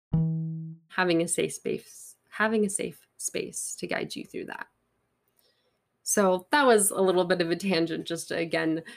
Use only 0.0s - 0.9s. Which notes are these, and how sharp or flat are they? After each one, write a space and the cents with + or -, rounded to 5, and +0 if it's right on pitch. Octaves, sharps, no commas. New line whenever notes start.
E3 -40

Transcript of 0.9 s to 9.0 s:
having a safe space having a safe space to guide you through that. So that was a little bit of a tangent just to again